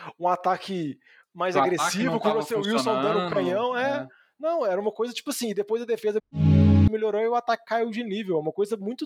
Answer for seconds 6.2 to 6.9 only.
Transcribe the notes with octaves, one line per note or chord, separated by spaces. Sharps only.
F#2 D#3 G#3 C#4